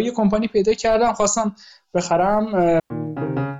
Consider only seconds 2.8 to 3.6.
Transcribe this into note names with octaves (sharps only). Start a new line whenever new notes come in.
A#2 D#3
C#3
C3 D#3
C#3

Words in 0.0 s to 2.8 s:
یه کمپانی پیدا کردم خواستم بخرم